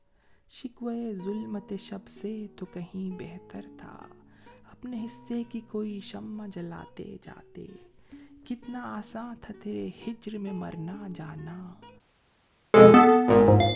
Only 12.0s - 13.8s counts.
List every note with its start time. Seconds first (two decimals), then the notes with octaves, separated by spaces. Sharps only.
12.74 F2 B2 G#3 A4
12.94 B3 A4
13.28 G#1 A#2
13.48 G#2
13.60 F5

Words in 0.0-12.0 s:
شکوے ظلمت شب سے تو کہیں بہتر تھا۔ اپنے حصے کی کوئی شمع جلاتے جاتے۔ کتنا آسان تھا تیرے ہجر میں مرنا جانا۔